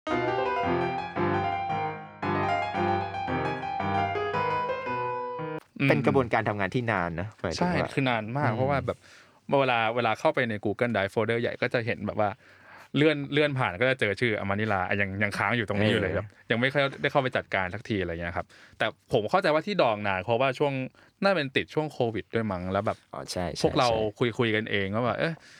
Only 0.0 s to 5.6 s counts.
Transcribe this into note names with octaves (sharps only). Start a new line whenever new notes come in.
D#4
B2 F4
G4
C5
B4
F5
F2 C3 F3 G5
G5
G#5
G2 D3 F3
G5
F5
G5
G#2 D#3 G5
G2 D3 F3 G#5
D#5
G5
F5
G#5
G2 F3 G5
G5
G#5
G5
F2 C3 D#3 G5
G#5
G5
G2 D#3 G5
G5
F5
G#4
G#2 D#3 B4
B4
C5
B2 B4
D#3